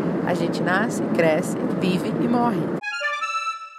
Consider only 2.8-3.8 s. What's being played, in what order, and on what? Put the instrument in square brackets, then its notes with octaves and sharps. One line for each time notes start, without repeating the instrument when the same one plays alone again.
[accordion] G#5
F6
D5
D6
E6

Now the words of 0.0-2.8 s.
A gente nasce, cresce, vive e morre,